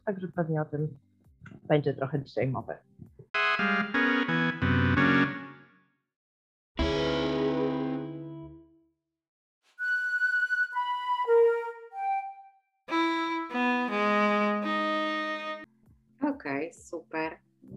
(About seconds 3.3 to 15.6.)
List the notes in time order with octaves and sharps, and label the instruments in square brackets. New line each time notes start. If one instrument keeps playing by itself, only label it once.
[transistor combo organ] G#4 E5 F#5 C6 D#6
G3 G#3 F5
B3 C#4 G#4 A#4
E3 B3 G#5
F#2 C3 B3
C#3 F#3 A#3 C#4 D4
[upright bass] D2 [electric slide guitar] C4 C#5 [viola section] D#4 G#4 B4 [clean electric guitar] E4
[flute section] F#6
B5
A#4
G5
[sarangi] E4
B3
G#3
D#4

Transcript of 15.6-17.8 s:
Okej, okay, super.